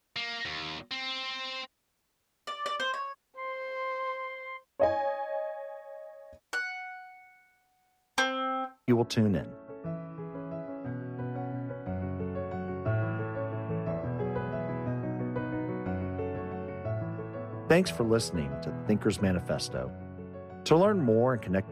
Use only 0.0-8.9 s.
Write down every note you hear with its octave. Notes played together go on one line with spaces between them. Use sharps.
A#3
D#2
C4
D5
D5
C5
C#5
C5 C6
C#5 D#5 G#5
F#5
C4